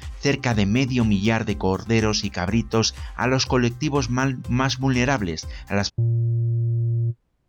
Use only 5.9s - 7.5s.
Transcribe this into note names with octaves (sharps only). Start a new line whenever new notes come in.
A#2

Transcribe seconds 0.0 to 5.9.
cerca de medio millar de corderos y cabritos a los colectivos más vulnerables, a las